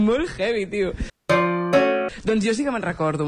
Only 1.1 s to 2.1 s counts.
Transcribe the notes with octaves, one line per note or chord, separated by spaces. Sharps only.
F3 D5
A3 C#4 F#4 C#5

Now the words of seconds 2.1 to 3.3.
Doncs jo sí que me'n recordo.